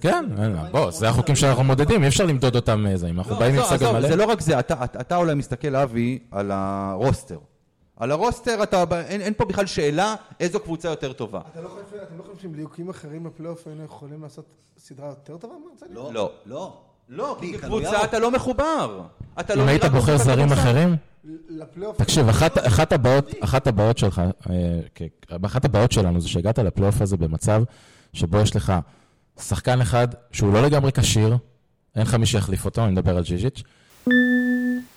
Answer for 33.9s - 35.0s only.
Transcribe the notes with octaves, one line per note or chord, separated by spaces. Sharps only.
B3 A6